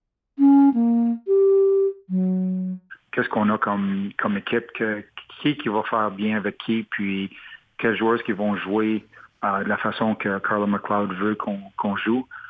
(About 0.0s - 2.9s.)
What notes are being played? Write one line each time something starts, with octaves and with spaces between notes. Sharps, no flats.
C#4
A#3
G4
F#3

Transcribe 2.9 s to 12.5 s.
qu'est-ce qu'on a comme, comme équipe, qui qui va faire bien avec qui, puis quels joueurs qui vont jouer euh, de la façon que Carla McLeod veut qu'on joue.